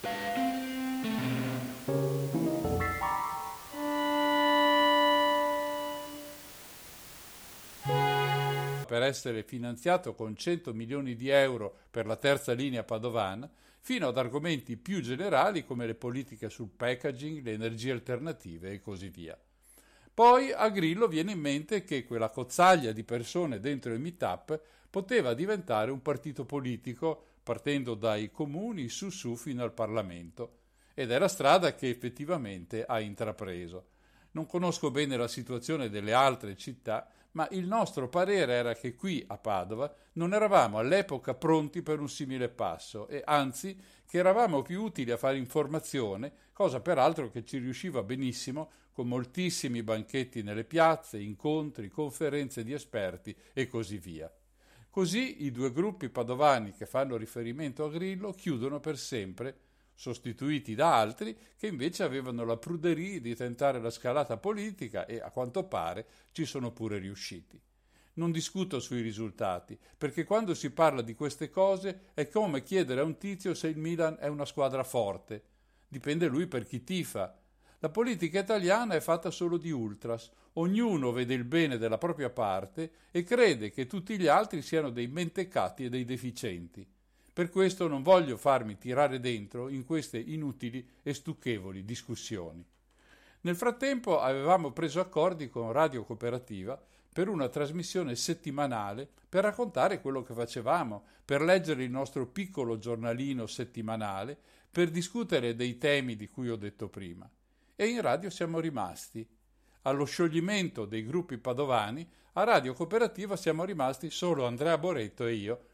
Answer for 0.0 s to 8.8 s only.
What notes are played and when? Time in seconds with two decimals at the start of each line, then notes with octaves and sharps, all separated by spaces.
0.05 B4 F5
0.37 C4
1.04 A3
1.18 B2 C4
1.88 C#3 C#4 G4 A#4 C#5
2.33 E3 A#3 C#4 D#4 E4
2.46 D#4 D#5
2.64 B1 F2 A4 D5 F#5
2.80 C#6 E6 A6 B6 C7
3.01 G5 A#5 B5 C#6 D6
3.74 D4 B5
7.85 C#3 F#4 G#4 B4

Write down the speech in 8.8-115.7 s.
per essere finanziato con 100 milioni di euro per la terza linea padovana, fino ad argomenti più generali come le politiche sul packaging, le energie alternative e così via. Poi a Grillo viene in mente che quella cozzaglia di persone dentro il meetup poteva diventare un partito politico partendo dai comuni su su fino al Parlamento ed è la strada che effettivamente ha intrapreso. Non conosco bene la situazione delle altre città, ma il nostro parere era che qui a Padova non eravamo all'epoca pronti per un simile passo e anzi che eravamo più utili a fare informazione, cosa peraltro che ci riusciva benissimo con moltissimi banchetti nelle piazze, incontri, conferenze di esperti e così via. Così i due gruppi padovani che fanno riferimento a Grillo chiudono per sempre sostituiti da altri che invece avevano la pruderia di tentare la scalata politica e a quanto pare ci sono pure riusciti. Non discuto sui risultati, perché quando si parla di queste cose è come chiedere a un tizio se il Milan è una squadra forte. Dipende lui per chi tifa. La politica italiana è fatta solo di ultras, ognuno vede il bene della propria parte e crede che tutti gli altri siano dei mentecati e dei deficienti. Per questo non voglio farmi tirare dentro in queste inutili e stucchevoli discussioni. Nel frattempo avevamo preso accordi con Radio Cooperativa per una trasmissione settimanale per raccontare quello che facevamo, per leggere il nostro piccolo giornalino settimanale, per discutere dei temi di cui ho detto prima. E in radio siamo rimasti. Allo scioglimento dei gruppi padovani, a Radio Cooperativa siamo rimasti solo Andrea Boretto e io,